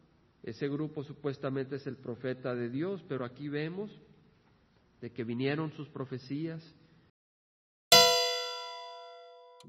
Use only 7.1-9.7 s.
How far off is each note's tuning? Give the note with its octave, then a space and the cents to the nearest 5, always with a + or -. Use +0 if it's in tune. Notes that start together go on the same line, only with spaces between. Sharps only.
B4 +0 F5 -40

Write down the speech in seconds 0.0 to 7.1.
ese grupo supuestamente es el profeta de Dios, pero aquí vemos de que vinieron sus profecías